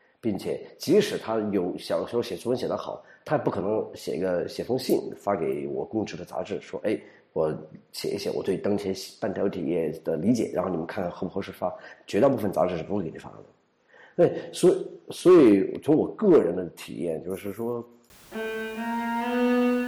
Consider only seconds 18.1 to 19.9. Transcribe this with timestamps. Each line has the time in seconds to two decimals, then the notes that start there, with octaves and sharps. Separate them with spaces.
18.32 A3
18.77 A#3
19.22 B3